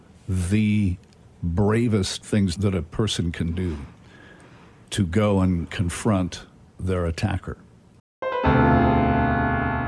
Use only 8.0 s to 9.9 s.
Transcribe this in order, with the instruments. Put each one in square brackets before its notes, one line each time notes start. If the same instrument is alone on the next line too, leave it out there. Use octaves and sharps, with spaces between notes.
[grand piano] C5
B4
E1 D2 C3 A4
F4
G#4